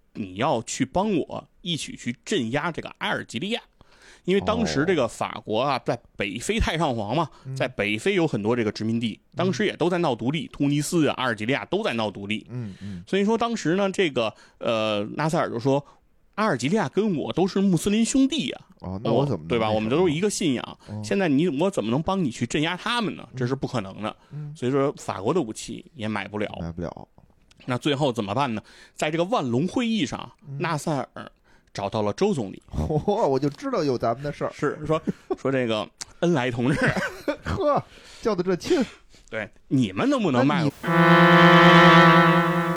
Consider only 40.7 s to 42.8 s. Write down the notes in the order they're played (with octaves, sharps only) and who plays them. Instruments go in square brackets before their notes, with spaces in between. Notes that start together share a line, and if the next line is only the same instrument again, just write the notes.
[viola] E3 F3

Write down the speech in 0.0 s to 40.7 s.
你要去帮我一起去镇压这个阿尔及利亚。因为当时这个法国啊，在北非太上皇嘛，在北非有很多这个殖民地，当时也都在闹独立，突尼斯啊、阿尔及利亚都在闹独立。嗯嗯。所以说当时呢，这个呃纳赛尔就说，阿尔及利亚跟我都是穆斯林兄弟呀、哦，那我怎么能对吧？我们都是一个信仰。哦现在你我怎么能帮你去镇压他们呢？这是不可能的。嗯所以说法国的武器也买不了。买不了？那最后怎么办呢？在这个万隆会议上，嗯纳赛尔找到了周总理，嚯，我就知道有咱们的事儿。是说说这个恩来同志，呵，叫的这亲，对你们能不能卖你？